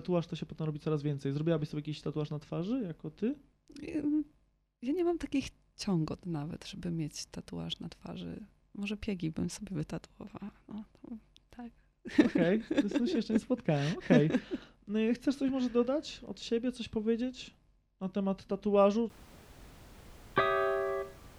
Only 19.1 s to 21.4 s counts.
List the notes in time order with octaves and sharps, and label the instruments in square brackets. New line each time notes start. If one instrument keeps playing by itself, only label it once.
[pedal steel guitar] G4 C#5 E5 D#6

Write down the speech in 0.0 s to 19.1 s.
tatuaż, to się potem robi coraz więcej. Zrobiłabyś sobie jakiś tatuaż na twarzy, jako ty? Ja nie mam takich ciągot nawet, żeby mieć tatuaż na twarzy. Może piegi bym sobie wytatuowała. No, to, tak. Okej, okay. z tym się jeszcze nie spotkałem, okej. No chcesz coś może dodać od siebie, coś powiedzieć na temat tatuażu,